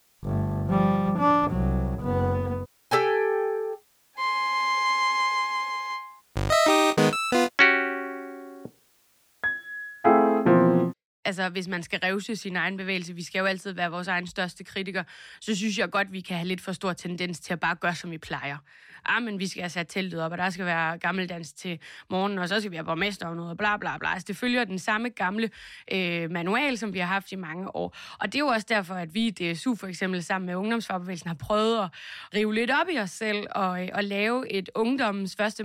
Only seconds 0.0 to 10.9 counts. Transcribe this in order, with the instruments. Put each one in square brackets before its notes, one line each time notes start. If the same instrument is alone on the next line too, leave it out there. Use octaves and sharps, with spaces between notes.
[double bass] G1 A3
F3 G3
D4
C2 F#3
F#1 B3
[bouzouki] G4 A4 G5 G#5
[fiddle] G#5 C6
[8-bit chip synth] G1
D#5 E5
D#4 G4 D#6
D#3 G#3 B3
E6
B3 F4
[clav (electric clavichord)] C#4 F#4 G4
[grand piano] G#6
A3 C4 E4 G#4 F5 G5
B2 E3 F3 A#3 C4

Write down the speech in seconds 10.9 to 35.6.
Altså hvis man skal revse sin egen bevægelse, vi skal jo altid være vores egen største kritiker, så synes jeg godt, vi kan have lidt for stor tendens til at bare gøre, som vi plejer. Ah, men vi skal have sat teltet op, og der skal være gammeldans til morgen, og så skal vi have borgmester og noget, og bla bla bla. Altså, det følger den samme gamle øh, manual, som vi har haft i mange år. Og det er jo også derfor, at vi i DSU for eksempel sammen med ungdomsfagbevægelsen har prøvet at rive lidt op i os selv og, øh, og lave et ungdommens 1.